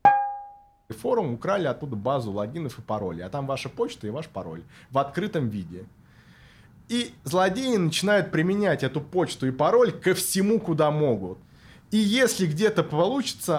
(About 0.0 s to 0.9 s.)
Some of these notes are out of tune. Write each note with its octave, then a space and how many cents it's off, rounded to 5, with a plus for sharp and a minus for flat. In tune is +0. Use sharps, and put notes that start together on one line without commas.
G#5 -40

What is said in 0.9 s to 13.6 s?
форум Украли оттуда базу логинов и паролей. А там ваша почта и ваш пароль В открытом виде. И злодеи начинают применять эту почту и пароль ко всему, куда могут. И если где-то получится,